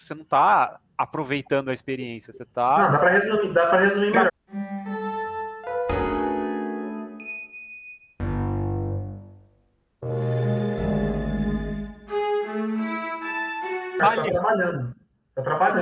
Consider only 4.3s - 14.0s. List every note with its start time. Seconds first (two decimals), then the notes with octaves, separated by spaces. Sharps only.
4.49 G3
4.89 A4
5.64 B4 F5
5.89 A3 C#4 D4 F#4 G#4 A#4 B4
7.20 D#7
8.19 G1
10.03 D#2 B2 G#3 A6
10.77 G#1 D2 E5
12.08 G#4
12.45 A3
12.79 E4
13.22 A5
13.62 F#4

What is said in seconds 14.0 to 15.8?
Tá trabalhando. Está trabalhando.